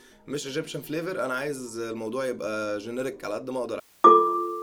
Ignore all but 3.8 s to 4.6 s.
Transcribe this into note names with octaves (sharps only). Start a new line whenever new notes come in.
F4 A4 D6